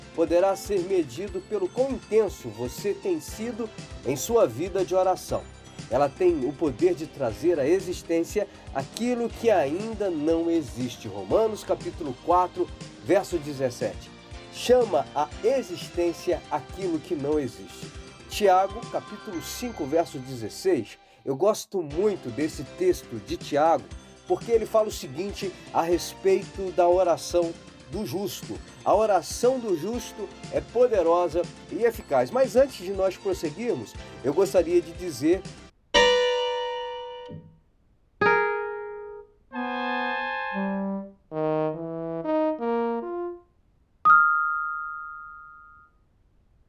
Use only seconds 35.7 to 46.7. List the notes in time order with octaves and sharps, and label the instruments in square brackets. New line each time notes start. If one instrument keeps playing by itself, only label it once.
[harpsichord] B4 D5 A#5
[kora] G#4 A#4
[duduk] B3 [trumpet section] C5 G#5 A5
[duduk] G3
[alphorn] D#3
E3
D#4
A#3
F4
[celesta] D#6 F6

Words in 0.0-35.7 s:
poderá ser medido pelo quão intenso você tem sido em sua vida de oração. Ela tem o poder de trazer à existência aquilo que ainda não existe. Romanos capítulo 4, verso 17. Chama a existência aquilo que não existe. Tiago, capítulo 5, verso 16. Eu gosto muito desse texto de Tiago, porque ele fala o seguinte a respeito da oração do justo. A oração do justo é poderosa e eficaz. Mas antes de nós prosseguirmos, eu gostaria de dizer